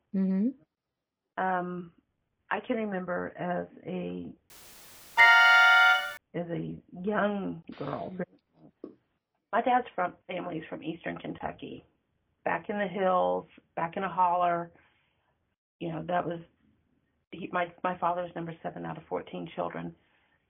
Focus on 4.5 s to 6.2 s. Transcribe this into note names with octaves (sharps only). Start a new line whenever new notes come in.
D5 F5 F#5 A#5 A#6 C7